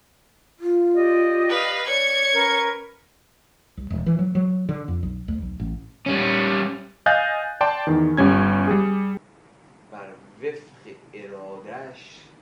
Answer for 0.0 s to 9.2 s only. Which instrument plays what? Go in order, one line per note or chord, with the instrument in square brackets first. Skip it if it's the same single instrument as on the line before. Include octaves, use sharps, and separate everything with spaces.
[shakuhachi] F4
[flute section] G4 D5 D#5
[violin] B4 F5
[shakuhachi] C#5 [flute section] D5 [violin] G#6 C#7
[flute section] C#4 A#4 B4
[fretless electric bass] C2
E1
E3
F#3
F#3
D3
F2
B1
D2
B1
A1
[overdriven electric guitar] G3 C#4
[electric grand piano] D#5 F5 G#5 F#6 G6 A6
D5 G5 A5 C6
E2 D#3
G1 G3 C#4 G#6
G3 G#4